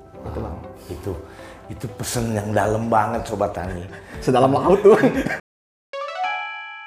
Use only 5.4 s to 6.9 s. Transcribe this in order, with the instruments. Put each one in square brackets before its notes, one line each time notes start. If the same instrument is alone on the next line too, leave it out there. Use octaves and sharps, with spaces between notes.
[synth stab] C#5
D5
E5
F#5
[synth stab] G#5 [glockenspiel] A5 E6 G#6 D7 F#7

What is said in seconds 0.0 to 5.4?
itu bang Itu itu pesan yang dalam banget sobat tani. sedalam laut tuh